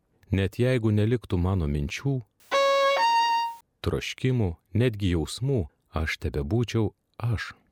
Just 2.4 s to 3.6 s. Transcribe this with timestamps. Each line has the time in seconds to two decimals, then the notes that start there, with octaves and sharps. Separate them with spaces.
2.52 C#5
2.99 A#5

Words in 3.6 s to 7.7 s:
troškimų, netgi jausmų, aš tebe būčiau aš.